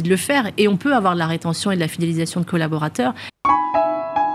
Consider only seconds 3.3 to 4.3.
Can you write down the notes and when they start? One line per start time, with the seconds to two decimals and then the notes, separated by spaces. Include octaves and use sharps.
3.45 C#6
3.49 G#5 B5
3.74 E5 G#5
4.16 G#5